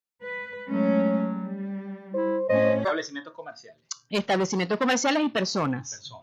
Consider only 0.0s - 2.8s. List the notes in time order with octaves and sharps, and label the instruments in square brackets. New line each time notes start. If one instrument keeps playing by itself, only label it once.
[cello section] B4
[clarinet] F#3 [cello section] G#3 A3 C#4
[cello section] G3
[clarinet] E4 [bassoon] C5
[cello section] A2 C#4 [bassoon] C5 [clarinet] D#5